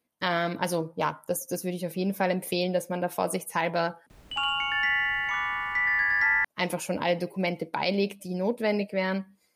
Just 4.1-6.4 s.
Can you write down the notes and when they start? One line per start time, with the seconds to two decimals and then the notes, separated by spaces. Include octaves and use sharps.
4.31 F#7
4.36 G#5 C#6 F6 F7
4.43 F#7
4.48 F7
4.60 C#7
4.72 A6
4.83 B6
5.29 B5 D6 F#6 C#7
5.75 B6
5.87 A6
5.99 G#6
6.10 A6
6.21 A5 F6 B6